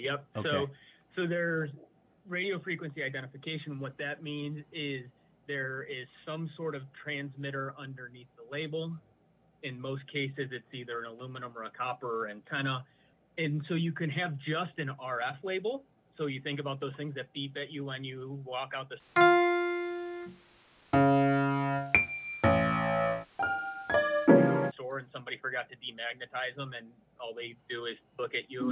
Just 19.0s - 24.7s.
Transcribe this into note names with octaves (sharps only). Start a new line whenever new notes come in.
F4 F5
C#3
D7
A1
G5 F6
D5 G#6
C#3 E3 F3 G3 A#3 C#4